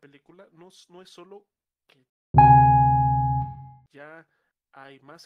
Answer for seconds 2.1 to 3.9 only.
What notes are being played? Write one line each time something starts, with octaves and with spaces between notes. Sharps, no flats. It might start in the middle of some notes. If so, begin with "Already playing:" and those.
D2 C3 G#5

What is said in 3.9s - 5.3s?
ya hay más